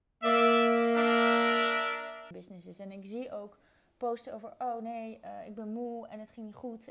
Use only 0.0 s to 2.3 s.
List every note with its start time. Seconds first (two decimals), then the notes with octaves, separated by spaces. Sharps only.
0.23 A#3 D5 E5
0.95 D4 A#4 E5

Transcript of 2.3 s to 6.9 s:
businesses. En ik zie ook posten over: oh nee, uh, ik ben moe en het ging niet goed.